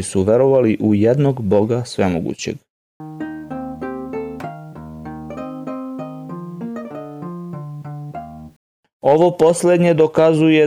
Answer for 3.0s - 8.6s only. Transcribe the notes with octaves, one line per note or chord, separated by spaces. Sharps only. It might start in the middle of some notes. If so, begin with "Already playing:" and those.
Already playing: D#3
D#2 D#4
D#2 C4
C4 G4
D#2 A4
D#3 F5
D#2
D#3
D5
C4 D#5
C4 D#5
D#3 D#5
F3
A#3
D#5
D5
D3 D#5
F3
D3
D3
D#2 F5